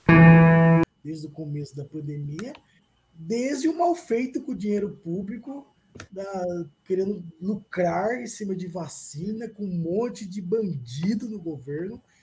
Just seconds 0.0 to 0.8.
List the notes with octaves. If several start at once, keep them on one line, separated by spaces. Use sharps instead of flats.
E3